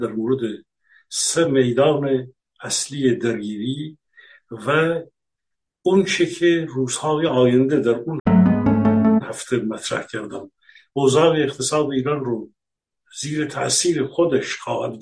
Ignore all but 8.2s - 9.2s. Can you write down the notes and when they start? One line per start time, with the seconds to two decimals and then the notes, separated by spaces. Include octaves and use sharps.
8.26 G#2 F#3 A3
8.46 G#3 B3
8.66 G#2 A3 C#4
8.85 A3 C#4
9.04 A3